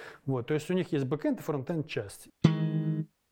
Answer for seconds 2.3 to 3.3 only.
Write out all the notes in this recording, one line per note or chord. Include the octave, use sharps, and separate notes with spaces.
D#3 E3 G#3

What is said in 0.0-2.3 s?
Вот, то есть у них есть бэкенд и фронтенд часть.